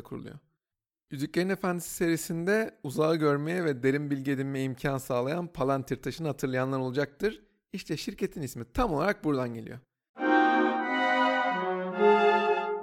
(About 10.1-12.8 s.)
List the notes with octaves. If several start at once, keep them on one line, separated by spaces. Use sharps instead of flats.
A#3 C4 D#4 F4 F#4 G5
C4 D#5 F#5 B5
F#3
F#3 G#3 G#4 F5 A5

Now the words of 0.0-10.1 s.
kuruluyor. Yüzüklerin Efendisi serisinde uzağı görmeye ve derin bilgi edinmeye imkan sağlayan Palantir taşını hatırlayanlar olacaktır. İşte şirketin ismi tam olarak buradan geliyor.